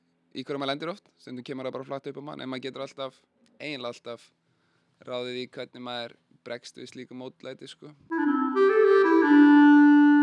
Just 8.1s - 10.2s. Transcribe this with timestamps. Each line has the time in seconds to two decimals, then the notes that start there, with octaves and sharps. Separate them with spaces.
8.11 E4
8.19 D4
8.26 C4
8.55 G4
8.70 A4
8.85 G4
9.05 E4
9.23 D4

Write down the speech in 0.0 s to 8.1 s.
í hverju maður lendir oft, stundum kemur það bara flatt upp á mann, en maður getur alltaf, eiginlega alltaf ráðið í hvernig maður bregst við slíku mótlæti sko,